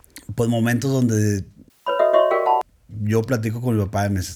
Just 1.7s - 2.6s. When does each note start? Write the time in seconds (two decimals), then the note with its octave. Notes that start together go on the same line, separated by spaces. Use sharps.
1.86 B4 C#5 B5
1.99 F#4 A4 D#5 E5
2.13 F#4 C#5 D#5 E5 C6 C#6
2.31 F#4 G4 A#4 D5 F5 G5
2.46 F#5 A5 B5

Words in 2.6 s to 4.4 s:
yo platico con mi papá.